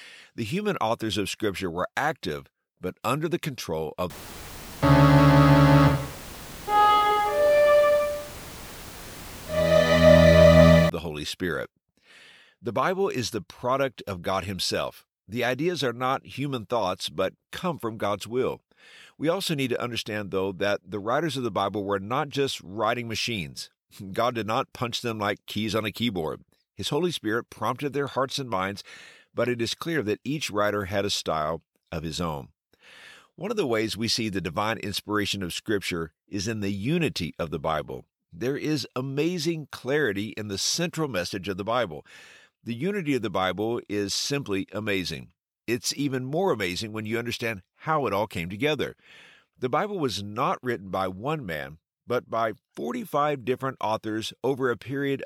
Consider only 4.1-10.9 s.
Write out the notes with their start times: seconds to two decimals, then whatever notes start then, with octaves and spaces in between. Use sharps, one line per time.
4.83 D2 C#3
6.69 G#4
7.28 D5
9.44 E2 D5 D#5 B6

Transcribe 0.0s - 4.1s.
The human authors of Scripture were active, but under the control of